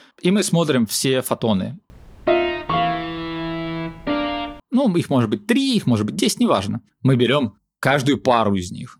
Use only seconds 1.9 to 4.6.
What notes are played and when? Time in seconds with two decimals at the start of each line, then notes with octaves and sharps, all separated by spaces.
2.27 D#4 F4 D#5 E5
2.70 E3 F5 C#6
4.07 D4 A#4 F5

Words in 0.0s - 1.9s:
и мы смотрим все фотоны.